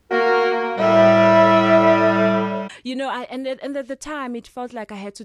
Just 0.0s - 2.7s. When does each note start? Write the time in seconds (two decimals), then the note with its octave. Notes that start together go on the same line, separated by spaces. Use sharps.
0.11 A#3 F#4 A#4
0.78 A2 G3 E5